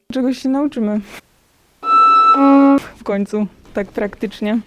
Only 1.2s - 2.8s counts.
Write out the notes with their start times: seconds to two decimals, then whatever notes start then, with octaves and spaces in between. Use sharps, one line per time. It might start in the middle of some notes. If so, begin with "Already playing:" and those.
1.85 E6
2.37 C#4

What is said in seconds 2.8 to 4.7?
w końcu, tak praktycznie.